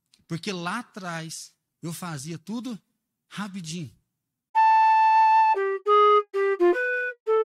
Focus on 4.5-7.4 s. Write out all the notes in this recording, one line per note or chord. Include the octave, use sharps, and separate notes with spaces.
A5
G4
G#4
G4
F4
B4
A4